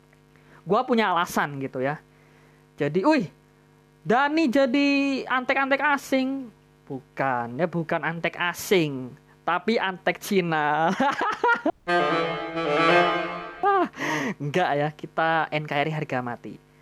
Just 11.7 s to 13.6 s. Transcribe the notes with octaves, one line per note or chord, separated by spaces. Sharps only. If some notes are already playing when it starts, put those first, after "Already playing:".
F3
D3
E3
E3
D3
E3
F3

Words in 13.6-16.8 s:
enggak ya kita NKRI harga mati